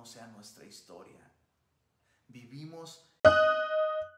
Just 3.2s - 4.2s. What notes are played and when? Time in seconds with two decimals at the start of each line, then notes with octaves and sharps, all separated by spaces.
3.25 D#5 D#6 F#6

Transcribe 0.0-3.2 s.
sea nuestra historia vivimos